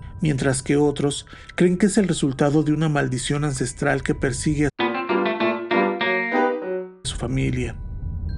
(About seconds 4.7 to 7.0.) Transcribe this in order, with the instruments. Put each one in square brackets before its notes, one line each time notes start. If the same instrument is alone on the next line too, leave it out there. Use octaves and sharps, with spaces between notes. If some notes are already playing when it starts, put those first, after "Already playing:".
[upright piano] A#2 [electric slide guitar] B3
[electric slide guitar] C4
[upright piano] G3 B3 D4 F4 [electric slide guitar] A#3
[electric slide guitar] A3
[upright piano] A#2 [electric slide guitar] A3
[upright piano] G3 B3 D4 F4 [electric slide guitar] A#3
[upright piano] F#3 [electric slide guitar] A#3
[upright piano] B3 D#4 G4 B4
F#3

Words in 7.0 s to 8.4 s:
su familia.